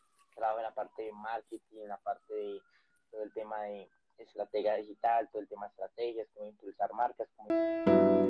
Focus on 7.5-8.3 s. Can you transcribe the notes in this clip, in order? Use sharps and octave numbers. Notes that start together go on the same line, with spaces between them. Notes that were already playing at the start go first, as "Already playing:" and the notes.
Already playing: E4
G2 F#3 B3 E4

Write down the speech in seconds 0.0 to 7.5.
trabajo en la parte de marketing, en la parte de todo el tema de estrategia digital, todo el tema de estrategias, cómo impulsar marcas, cómo